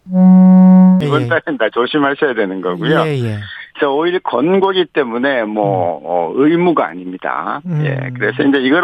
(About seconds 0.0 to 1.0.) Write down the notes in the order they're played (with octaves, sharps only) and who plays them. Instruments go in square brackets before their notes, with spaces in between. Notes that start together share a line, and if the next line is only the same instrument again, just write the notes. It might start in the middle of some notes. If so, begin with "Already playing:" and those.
[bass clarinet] F#3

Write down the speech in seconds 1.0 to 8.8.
예, 이번 예. 달엔 다 조심하셔야 되는 거고요. 예, 예. 저 오히려 권고기 때문에 뭐 어, 의무가 아닙니다. 음. 예, 그래서 이제 이걸